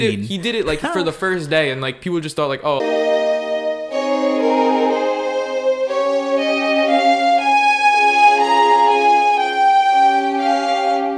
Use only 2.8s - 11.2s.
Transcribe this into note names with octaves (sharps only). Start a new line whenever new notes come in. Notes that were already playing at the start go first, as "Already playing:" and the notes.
Already playing: A#3 D#4 G4 D#5
C4 D#4 G#4 C#5
A#4
C5
C#4 G4 C#5
D#5
F5
G#5
C#4 F4 G#4
A#5
G#5
G5
C#4 G4
F5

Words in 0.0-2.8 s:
it. He did it like for the first day, and like people just thought like, oh,